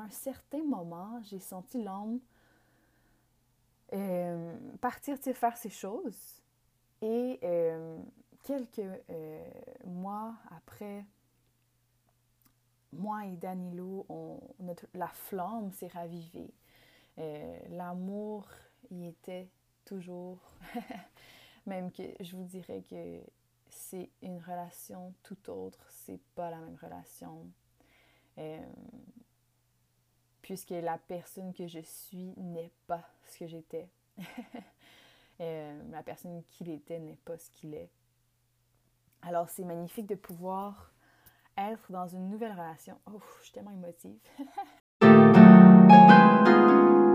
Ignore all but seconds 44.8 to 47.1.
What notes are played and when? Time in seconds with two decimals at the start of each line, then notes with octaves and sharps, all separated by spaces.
45.01 A#2 D#3 A3 G4 A4
45.34 D#3 F#3 A3
45.89 C#5 G#5
46.08 G#3 C4 E4 B4 C6 G6
46.45 B3 D#4 F4 G#4 F6
46.68 C#4